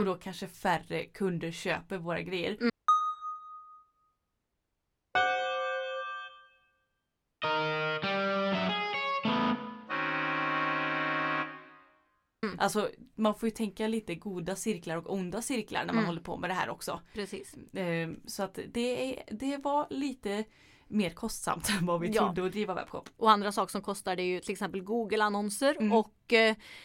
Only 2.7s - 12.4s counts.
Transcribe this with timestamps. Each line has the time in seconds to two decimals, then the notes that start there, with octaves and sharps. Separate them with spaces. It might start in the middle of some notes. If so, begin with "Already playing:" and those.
2.88 D#6
5.15 C5 F#5 D6 G6 G7
7.43 A#4 D#5
8.03 G3
8.52 F#3 E5
8.69 G#4
8.94 C#5
9.25 A3 B3
9.89 D#3 C4 C#4 F#4 D#5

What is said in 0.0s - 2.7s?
och då kanske färre kunder köper våra grejer.